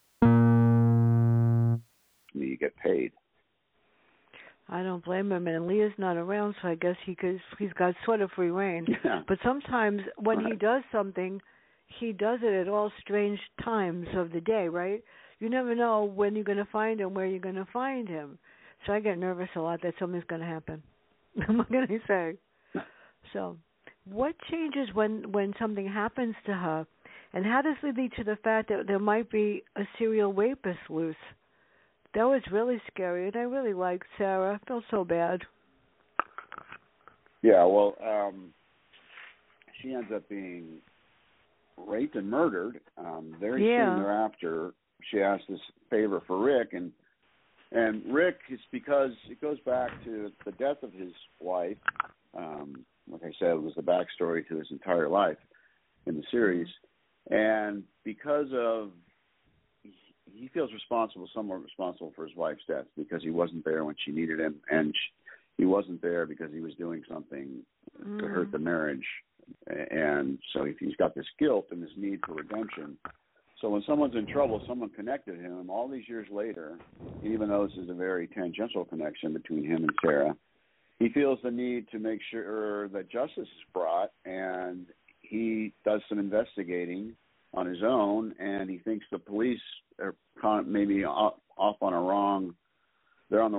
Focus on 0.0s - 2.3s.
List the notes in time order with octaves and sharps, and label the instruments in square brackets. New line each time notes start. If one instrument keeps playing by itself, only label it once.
[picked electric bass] A#2 A#3